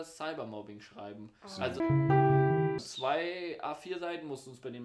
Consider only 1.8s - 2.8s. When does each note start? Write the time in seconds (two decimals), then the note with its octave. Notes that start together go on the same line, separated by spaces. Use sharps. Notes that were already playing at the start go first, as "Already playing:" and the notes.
Already playing: E4
1.90 C#3
2.09 C#3 G4
2.30 C#3
2.50 D#3